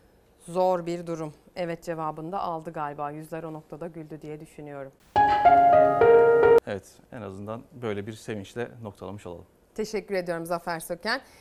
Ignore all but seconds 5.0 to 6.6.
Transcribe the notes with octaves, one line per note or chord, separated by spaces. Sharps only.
G#5
F5
D#5
A#4
A#4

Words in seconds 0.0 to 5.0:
zor bir durum. Evet cevabını da aldı galiba. Yüzler o noktada güldü diye düşünüyorum.